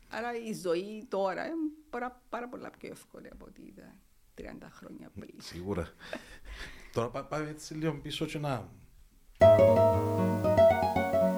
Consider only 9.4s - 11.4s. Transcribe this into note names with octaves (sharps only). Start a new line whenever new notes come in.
G#2 E5
C#5
A#3
E5
G#2
F#3
F#3 D#5
E5
A#3 F#5
G#5
C#4 F#5
E5
F#3